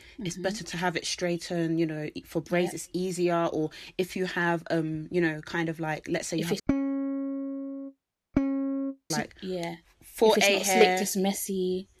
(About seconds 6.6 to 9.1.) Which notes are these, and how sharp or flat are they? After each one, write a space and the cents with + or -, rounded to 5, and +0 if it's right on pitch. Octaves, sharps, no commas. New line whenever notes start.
C#4 -20
C#4 -30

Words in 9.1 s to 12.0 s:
like yeah, four it's A not hair. slicked, it's messy.